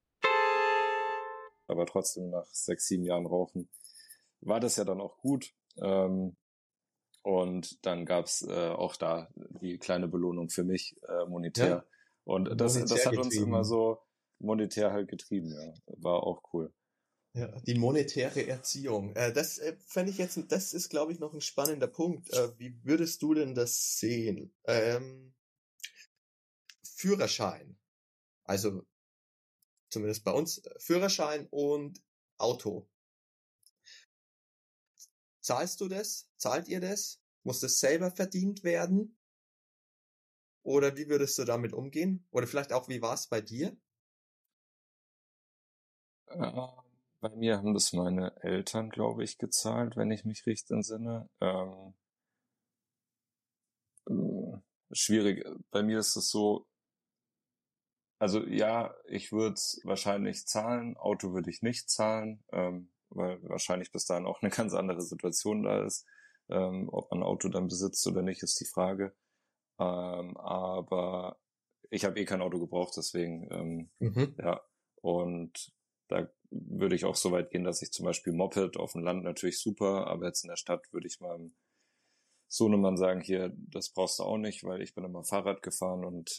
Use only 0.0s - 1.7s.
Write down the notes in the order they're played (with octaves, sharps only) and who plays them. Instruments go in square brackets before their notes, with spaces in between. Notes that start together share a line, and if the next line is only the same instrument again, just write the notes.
[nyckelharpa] G#4 A5 [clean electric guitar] A4 C5